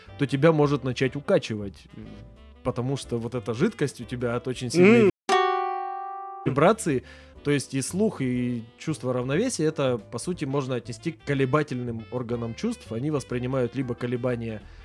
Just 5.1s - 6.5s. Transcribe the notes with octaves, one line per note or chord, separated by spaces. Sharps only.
F#4 G4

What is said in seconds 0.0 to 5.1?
то тебя может начать укачивать. Потому что вот эта жидкость у тебя от очень сильной М.